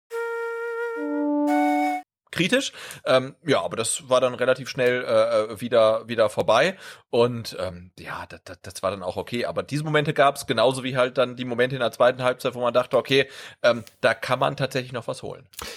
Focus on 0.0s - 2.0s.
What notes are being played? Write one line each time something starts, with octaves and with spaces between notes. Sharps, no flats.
A#4
D4
F#5